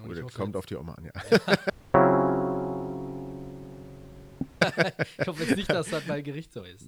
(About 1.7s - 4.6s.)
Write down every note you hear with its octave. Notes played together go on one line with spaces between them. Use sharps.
C#3 F#3 C4 C#4 E4 F4